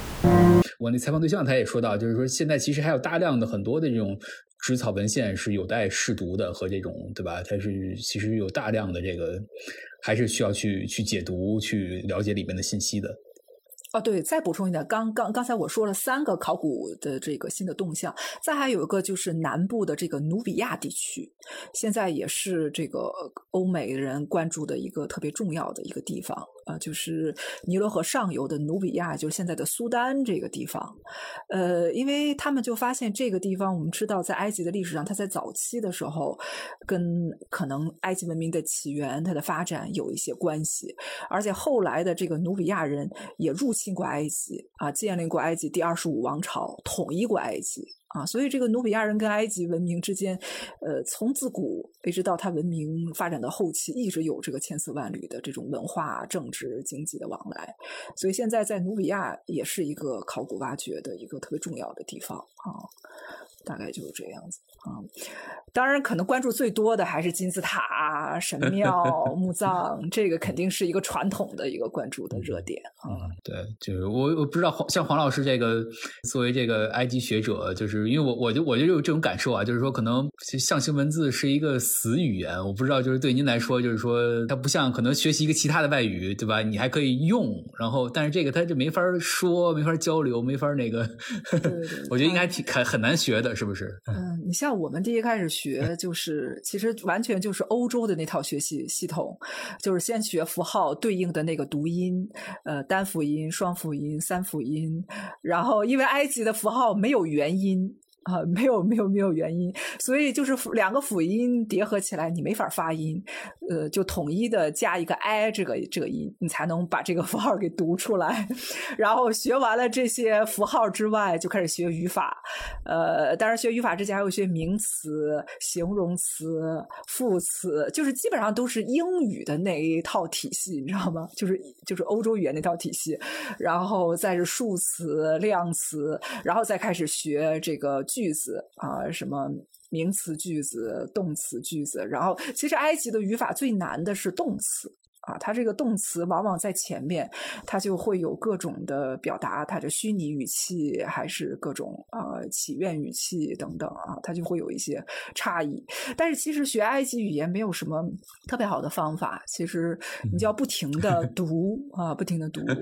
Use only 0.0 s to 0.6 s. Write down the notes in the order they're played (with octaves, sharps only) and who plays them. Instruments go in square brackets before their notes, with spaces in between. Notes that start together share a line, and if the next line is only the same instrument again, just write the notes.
[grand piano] G#1 [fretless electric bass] F3